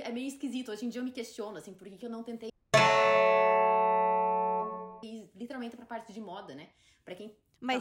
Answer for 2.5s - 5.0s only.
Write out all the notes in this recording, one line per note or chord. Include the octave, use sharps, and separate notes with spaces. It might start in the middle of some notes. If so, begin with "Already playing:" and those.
F#3 A3